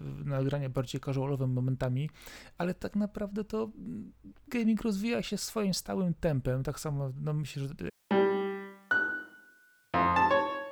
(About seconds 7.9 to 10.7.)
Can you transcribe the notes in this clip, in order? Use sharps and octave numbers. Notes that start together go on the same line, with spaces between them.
G3
F#6
F2
A5
C#5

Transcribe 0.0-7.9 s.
na granie bardziej casualowym momentami, ale tak naprawdę to mm, gaming rozwija się swoim stałym tempem. Tak samo, no myślę, że